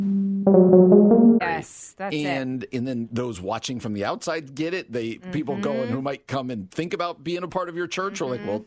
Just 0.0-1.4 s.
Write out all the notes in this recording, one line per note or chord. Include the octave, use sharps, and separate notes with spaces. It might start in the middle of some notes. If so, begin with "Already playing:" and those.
Already playing: G3
G3
F#3
F#3
G#3
A#3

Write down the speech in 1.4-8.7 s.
Yes, that's it. and and then those watching from the outside get it. They people going Mm-hmm. who might come and think about being a part of your church are like, well,